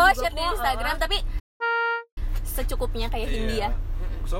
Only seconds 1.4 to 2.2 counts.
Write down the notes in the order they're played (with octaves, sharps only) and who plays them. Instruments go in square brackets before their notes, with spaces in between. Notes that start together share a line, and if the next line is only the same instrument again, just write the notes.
[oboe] A#4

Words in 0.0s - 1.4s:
juga share di Instagram ah. tapi